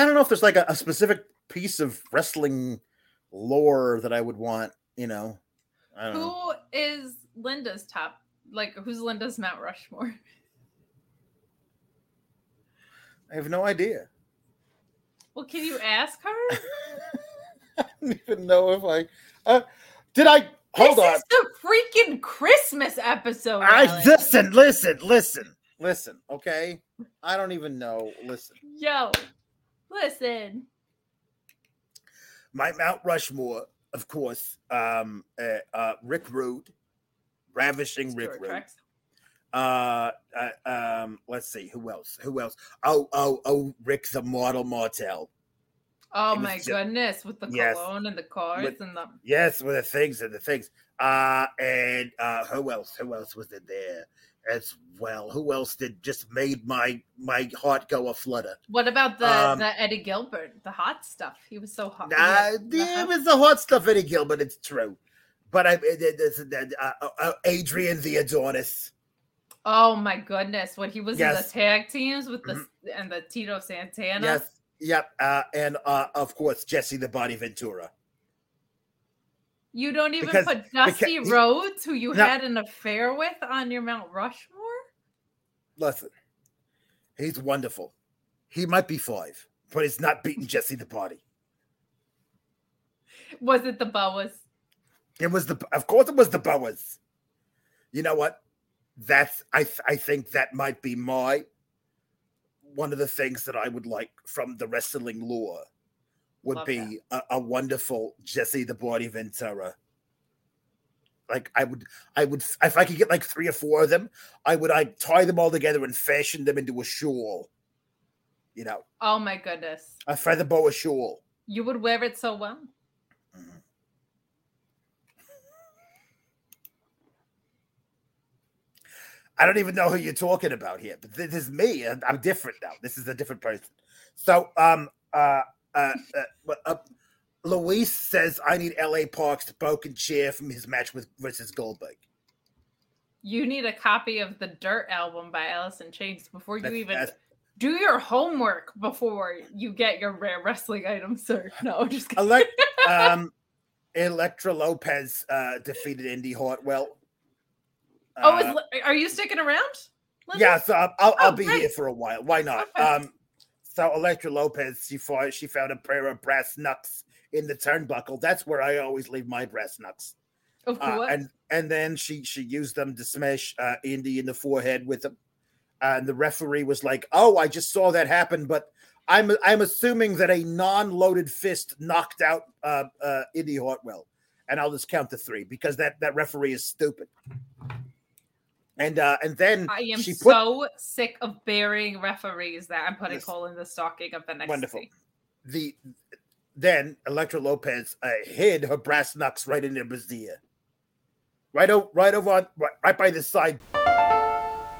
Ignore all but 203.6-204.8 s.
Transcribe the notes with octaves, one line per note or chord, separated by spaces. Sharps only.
D5
F5
A5
A4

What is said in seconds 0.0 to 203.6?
I don't know if there's like a, a specific piece of wrestling lore that I would want. You know, I don't know. Who is Linda's top? Like, who's Linda's Mount Rushmore? I have no idea. Well, can you ask her? I don't even know if I uh, did. I hold this on. is the freaking Christmas episode. I Alex. listen, listen, listen, listen. Okay, I don't even know. Listen, Yo, listen. my Mount Rushmore, of course. Um, uh, uh Rick Rude, ravishing Rick Rude. Tracks. Uh, uh, um, let's see who else. Who else? Oh, oh, oh, Rick the Model Martel. Oh my ju- goodness, with the Yes. cologne and the cars With- and the Yes, with the things and the things. Uh, and uh, who else? Who else was in there as well? Who else did just made my my heart go a flutter? what about the Um, the Eddie Gilbert, the hot stuff? He was so hot. Nah, yeah, it was the hot stuff, Eddie Gilbert. It's true, but I there's uh, uh, uh, Adrian the Adonis. Oh my goodness, when he was in Yes. Mm-hmm. the tag teams with the and the Tito Santana. Yes, yep, uh, and uh, of course Jesse the Body Ventura. You don't even Because- put Dusty he- Rhodes, who you No. had an affair with, on your Mount Rushmore? Listen, he's wonderful. He might be five, but he's not beating Jesse the Body. Was it the Boas? It was the, of course, it was the Boas. You know what? That's I. th- I think that might be my one of the things that I would like from the wrestling lore would Love be a, a wonderful Jesse the Body Ventura. Like I would, I would, if I could get like three or four of them, I would, I tie them all together and fashion them into a shawl. You know, Oh my goodness. a feather boa shawl. You would wear it so well. I don't even know who you're talking about here, but this is me. and I'm different now. This is a different person. So, um, uh, uh, uh, uh Luis says I need L.A. Park's broken chair from his match with versus Goldberg. You need a copy of the Dirt album by Alice in Chains before you That's- even that's- do your homework before you get your rare wrestling items, sir. No, just kidding. Elect, um, Elektra Lopez uh, defeated Indi Hartwell. Oh, Uh, is, are you sticking around? Linda? Yeah, so I'll, I'll, I'll Oh, be great. here for a while. Why not? Okay. Um, so Elektra Lopez, she fought, she found a pair of brass knucks in the turnbuckle. That's where I always leave my brass knucks. Of Uh, and and then she she used them to smash uh, Indi in the forehead with them. And the referee was like, "Oh, I just saw that happen, but I'm I'm assuming that a non-loaded fist knocked out uh, uh, Indi Hartwell, and I'll just count to three because that that referee is stupid." And uh, and then I am she put so sick of burying referees that I'm putting Yes. In the stocking of the next Wonderful. the then Elektra Lopez uh, hid her brass knucks right in their brassiere, right over, right over on, right, right by the side